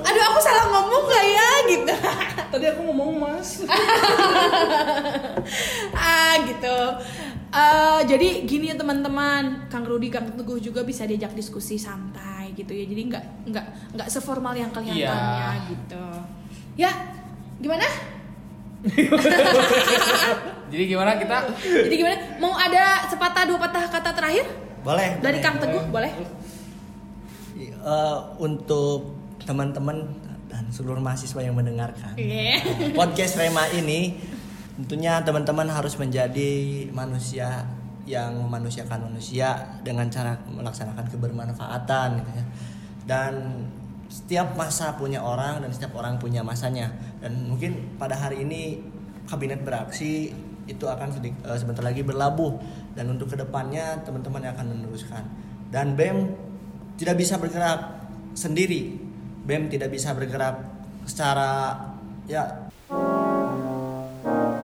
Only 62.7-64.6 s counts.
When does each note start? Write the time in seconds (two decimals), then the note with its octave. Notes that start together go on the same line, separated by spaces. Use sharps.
62.91 C3 F3 G3 A3 C#4
63.46 C3
64.24 A#2 D3 A#3 C4 C#4 D#4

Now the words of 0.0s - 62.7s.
aduh aku salah ngomong gak ya gitu. Tadi aku ngomong mas. ah gitu. Eh, jadi gini ya teman-teman. Kang Rudi Kang Teguh juga bisa diajak diskusi santai gitu ya. Jadi nggak nggak nggak seformal yang kelihatannya Iya. gitu. Ya gimana? Jadi gimana kita? jadi gimana? Mau ada sepatah dua patah kata terakhir Boleh. dari boleh. Kang Teguh boleh Eh, untuk teman-teman dan seluruh mahasiswa yang mendengarkan Iya. podcast Rema ini tentunya teman-teman harus menjadi manusia yang memanusiakan manusia dengan cara melaksanakan kebermanfaatan gitu ya. Dan setiap masa punya orang dan setiap orang punya masanya dan mungkin pada hari ini kabinet beraksi itu akan sedi- eh, sebentar lagi berlabuh. Dan untuk ke depannya teman-teman akan meneruskan. Dan BEM tidak bisa bergerak sendiri. BEM tidak bisa bergerak secara ya